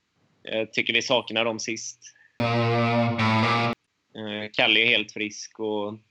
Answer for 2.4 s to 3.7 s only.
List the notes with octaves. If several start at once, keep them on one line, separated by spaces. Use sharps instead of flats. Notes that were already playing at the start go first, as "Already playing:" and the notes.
Already playing: A#2
A2
A#2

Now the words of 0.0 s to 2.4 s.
Jag tycker vi saknar dem sist.